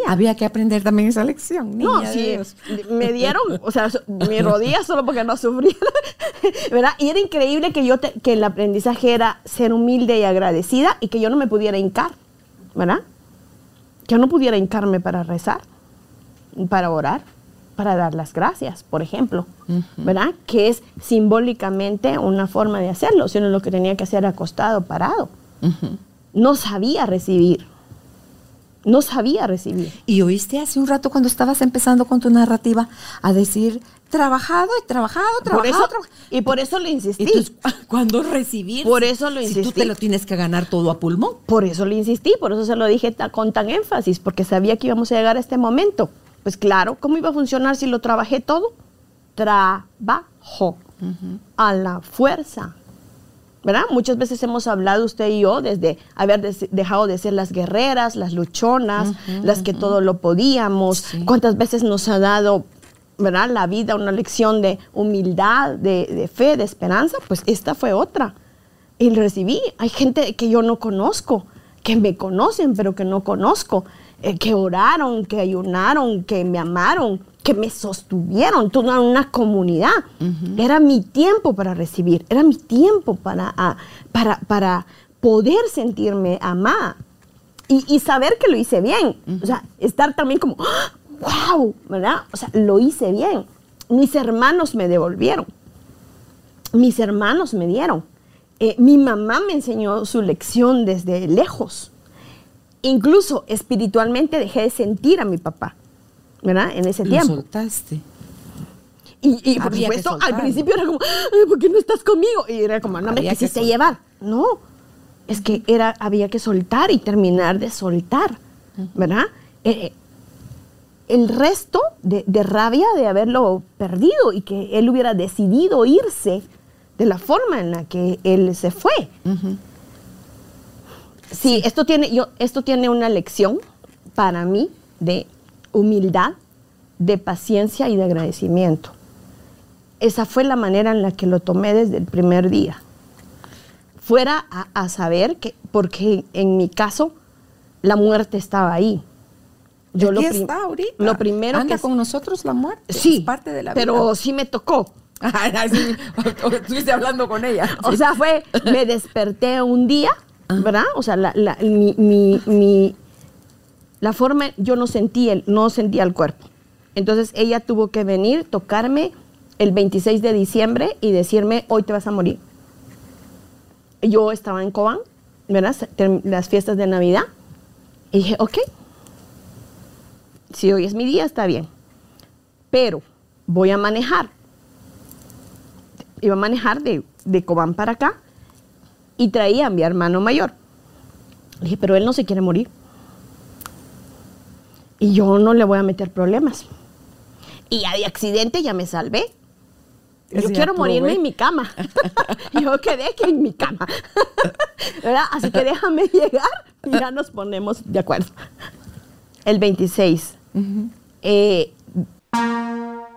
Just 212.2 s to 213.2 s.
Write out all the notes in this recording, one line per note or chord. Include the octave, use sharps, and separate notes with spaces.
A#3